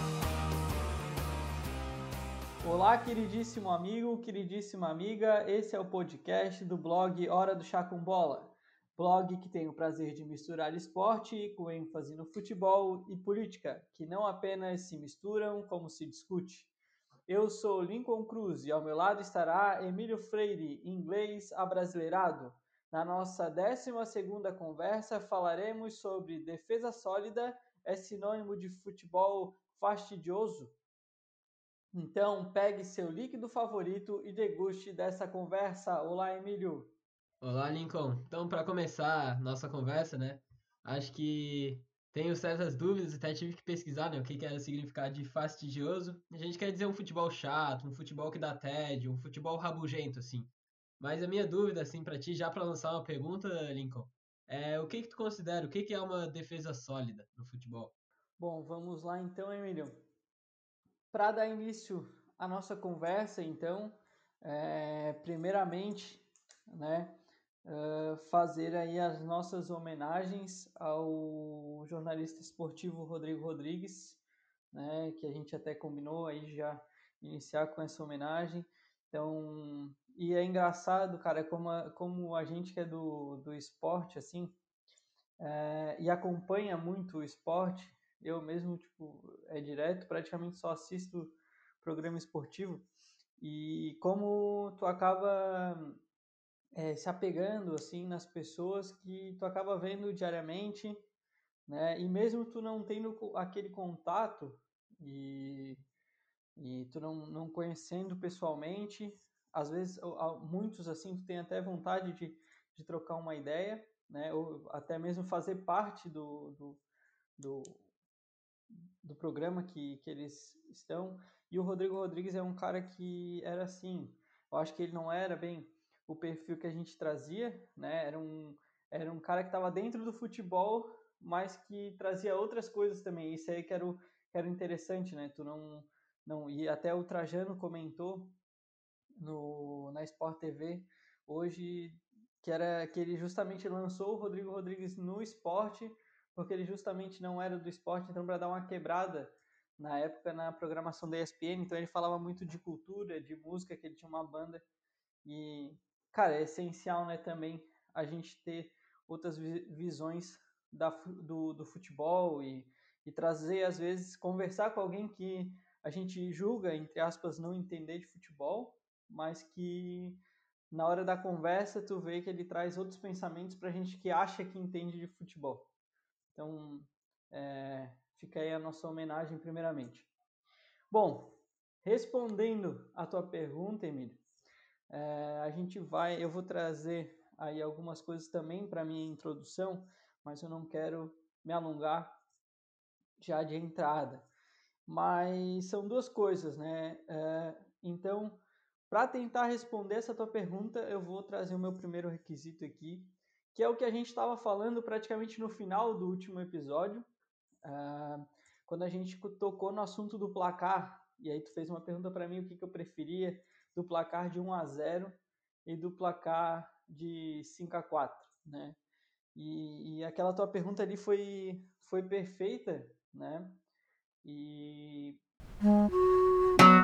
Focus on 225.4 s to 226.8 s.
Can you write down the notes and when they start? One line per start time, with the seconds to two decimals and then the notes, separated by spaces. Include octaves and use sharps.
225.61 G#3
225.91 F#4
226.59 F#3 B3